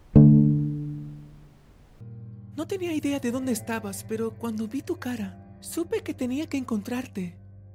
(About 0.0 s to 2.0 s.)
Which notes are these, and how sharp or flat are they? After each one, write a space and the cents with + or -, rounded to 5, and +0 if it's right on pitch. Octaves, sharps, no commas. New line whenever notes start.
D3 +10 A3 +0